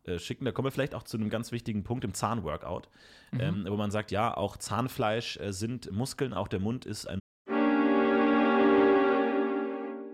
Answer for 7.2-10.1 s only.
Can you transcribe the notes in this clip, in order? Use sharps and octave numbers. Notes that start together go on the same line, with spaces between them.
A#3 C#4 D4 G4